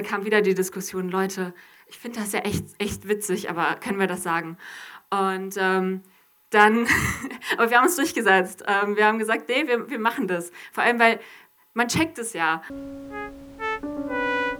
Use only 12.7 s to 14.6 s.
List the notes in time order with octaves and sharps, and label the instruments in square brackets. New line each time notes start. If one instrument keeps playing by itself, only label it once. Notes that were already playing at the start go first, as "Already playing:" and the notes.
Already playing: [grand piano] C#4
[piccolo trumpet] G#4
A4
[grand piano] D4
C#4
[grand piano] C4 [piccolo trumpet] B4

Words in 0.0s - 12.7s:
kam wieder die Diskussion, Leute, ich finde das ja echt, echt witzig, aber können wir das sagen? Und ähm, dann, aber wir haben uns durchgesetzt. Ähm, wir haben gesagt, nee, wir, wir machen das. Vor allem, weil man checkt es ja.